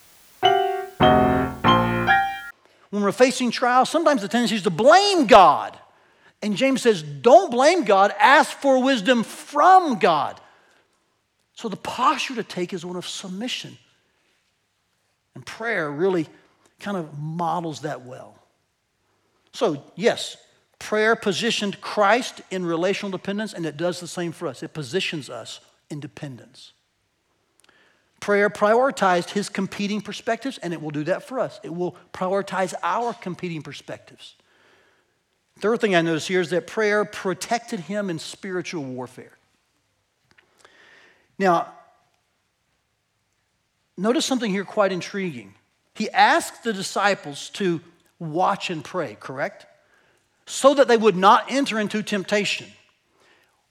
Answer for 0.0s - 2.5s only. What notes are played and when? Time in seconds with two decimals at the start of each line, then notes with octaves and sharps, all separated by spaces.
0.43 F#4 G4 F5 F#7
1.00 F1 D2 C3 F#4 D#5 G7
1.64 A#1 F3 C6 G7
2.07 G5 F6 G#6 A#6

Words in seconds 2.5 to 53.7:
When we're facing trials, sometimes the tendency is to blame God. And James says, don't blame God, ask for wisdom from God. So the posture to take is one of submission. And prayer really kind of models that well. So, yes, prayer positioned Christ in relational dependence, and it does the same for us. It positions us in dependence. Prayer prioritized his competing perspectives, and it will do that for us. It will prioritize our competing perspectives. Third thing I notice here is that prayer protected him in spiritual warfare. Now, notice something here quite intriguing. He asked the disciples to watch and pray, correct? So that they would not enter into temptation.